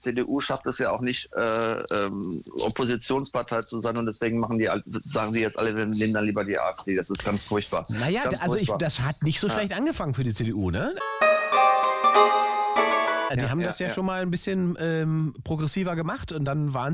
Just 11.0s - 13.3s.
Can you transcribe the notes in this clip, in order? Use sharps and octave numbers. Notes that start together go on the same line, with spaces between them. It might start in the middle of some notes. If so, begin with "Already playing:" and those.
Already playing: A4 C#5
D#5 D#6
G4 C5 D5 D#5 D6
C5 C6
D5 D6
G#4 C5 D#5 D#6
E4 A4 C#5 D5 D6
C#5 C#6
B4 B5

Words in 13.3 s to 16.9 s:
Die Ja, haben das ja, schon mal ein bisschen ähm, progressiver gemacht und dann waren